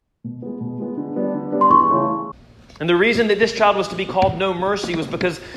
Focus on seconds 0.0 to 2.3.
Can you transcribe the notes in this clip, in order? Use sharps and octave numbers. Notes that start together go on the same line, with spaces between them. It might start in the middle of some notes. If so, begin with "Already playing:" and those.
B2
G#3 B3
B2
G#3 B3
D3
G3 B3 D4
D3
G3 B3 D4
C6
E2 C#6
C#3 E3 A3 C#4